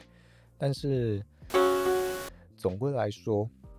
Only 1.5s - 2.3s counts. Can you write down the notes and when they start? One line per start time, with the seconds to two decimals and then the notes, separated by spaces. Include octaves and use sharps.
1.54 C#3 F#3 C#4 F#4
1.86 F#4